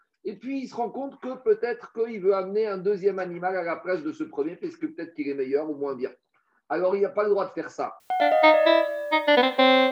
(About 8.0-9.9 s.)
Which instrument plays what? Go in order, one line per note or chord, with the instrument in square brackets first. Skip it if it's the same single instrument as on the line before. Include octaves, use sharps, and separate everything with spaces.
[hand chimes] F#5
[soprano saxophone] D4 [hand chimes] F5
[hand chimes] D#5
[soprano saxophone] D#4 [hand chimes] D#5
[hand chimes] D5
[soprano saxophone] E4
D#4
D4
B3
C4
[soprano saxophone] C4 [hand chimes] C#5